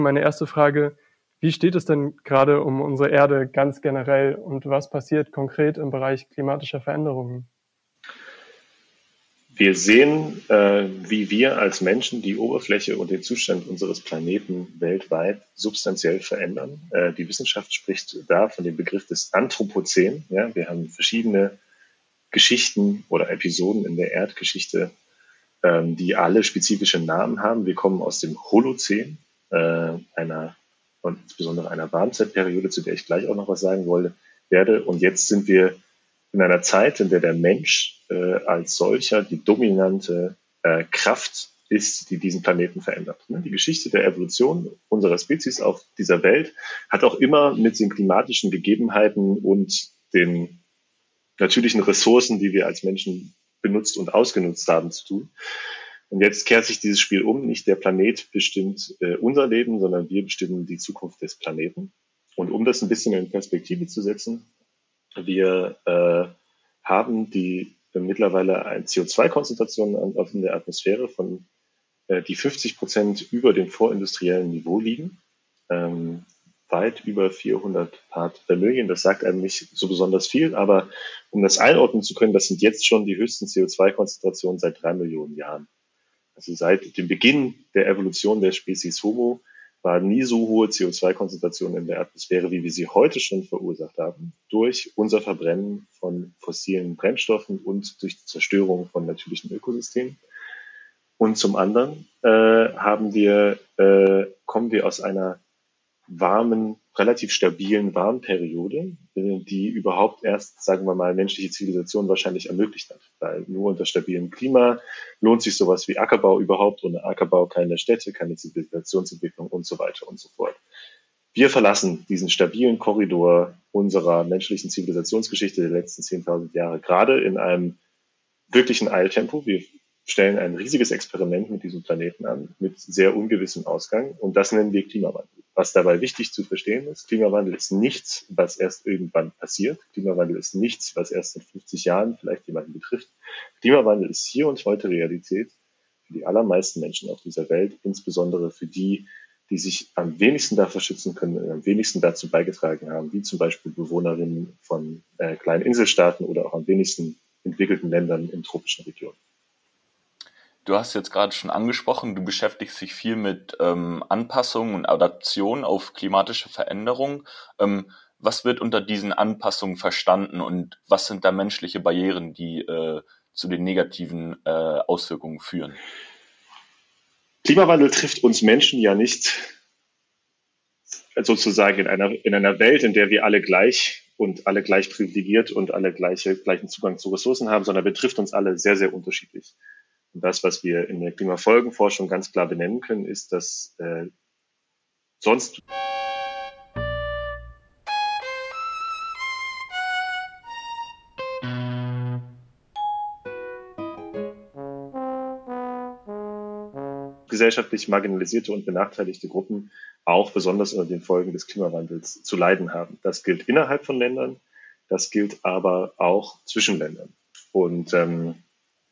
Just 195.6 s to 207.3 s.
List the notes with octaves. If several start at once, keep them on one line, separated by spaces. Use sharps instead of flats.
C#5 G5
A#1 D5
G#5
C5
E6
C6
F#5
A#5
C5
B2
G#5
F#4 B4
E4 D#5
G#4 G5
G#3 G#4 C#5
C#3
C4
B3
G#3
C#3